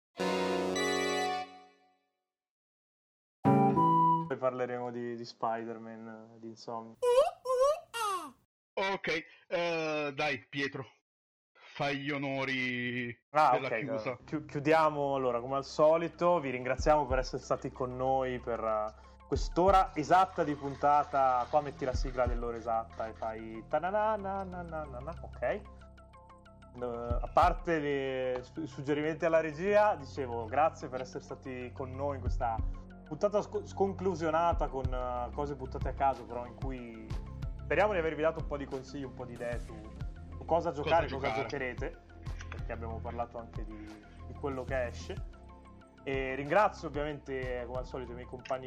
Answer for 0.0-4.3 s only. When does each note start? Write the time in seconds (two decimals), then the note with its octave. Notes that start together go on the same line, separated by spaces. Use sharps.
0.20 F#2 F#3 D#4 F4 B4
0.76 F#4 G#4 D5 B6
3.45 C#3 G3 A3 G5
3.76 E3 B5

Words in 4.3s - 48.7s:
e parleremo di, di Spider-Man, eh, di Insomnia. Ok, eh, dai Pietro, fai gli onori Ah, della ok, chiusa. chi- chiudiamo allora come al solito. Vi ringraziamo per essere stati con noi per eh, quest'ora esatta di puntata. Qua metti la sigla dell'ora esatta e fai tananana, ok. A parte le- i suggerimenti alla regia, dicevo grazie per essere stati con noi in questa puntata sco- sconclusionata con eh, cose buttate a caso, però in cui speriamo di avervi dato un po' di consigli, un po' di idee su cosa giocare, cosa, giocare. giocherete, perché abbiamo parlato anche di, di quello che esce. E ringrazio ovviamente come al solito i miei compagni